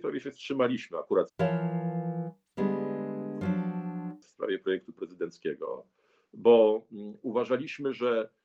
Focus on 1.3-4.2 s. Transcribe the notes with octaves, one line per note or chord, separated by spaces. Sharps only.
E3 F3 A#4 C#5 F5 A5
D3 G3 G#3 B3
F3 F#3 D4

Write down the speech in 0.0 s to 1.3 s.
sprawie się wstrzymaliśmy, akurat